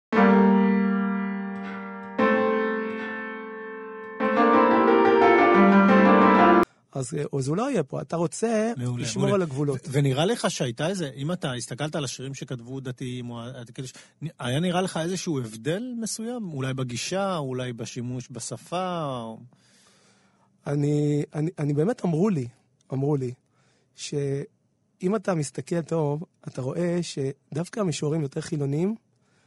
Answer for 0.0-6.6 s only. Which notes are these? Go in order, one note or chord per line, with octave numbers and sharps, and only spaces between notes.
A3
G3 A#3
A3 C4
A3 C4
A#3 D4
C4 E4
E4 G4
G4 A#4
G4 A#4
F4 A4
D4 F4
G3
G3
A3 C4
E4
A#3 D4
C4 E4
E4
D4 F4